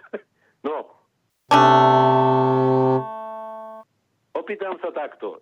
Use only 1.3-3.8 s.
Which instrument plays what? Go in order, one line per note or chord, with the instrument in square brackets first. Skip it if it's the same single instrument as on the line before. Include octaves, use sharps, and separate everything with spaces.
[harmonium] C3 [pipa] A3 C#4 D4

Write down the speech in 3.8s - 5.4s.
opýtam sa takto.